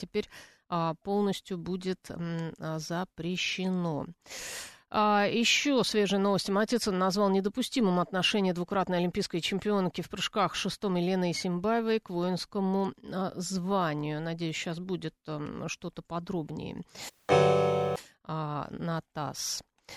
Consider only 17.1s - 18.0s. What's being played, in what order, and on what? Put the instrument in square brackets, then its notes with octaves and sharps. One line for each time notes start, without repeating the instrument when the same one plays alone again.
[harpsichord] G2 D3 F#3